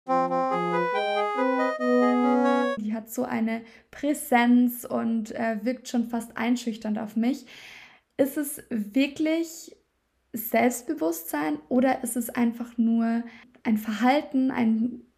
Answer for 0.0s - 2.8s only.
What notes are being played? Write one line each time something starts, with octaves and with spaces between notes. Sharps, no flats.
F3 C4
C4
F3 G#4
B4
G#3 G5
G#4
C4 B4
D#5
B3 D#5
G#4
C#4
C#5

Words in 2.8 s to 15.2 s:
die hat so eine Präsenz und äh, wirkt schon fast einschüchternd auf mich. Ist es wirklich Selbstbewusstsein oder ist es einfach nur ein Verhalten, ein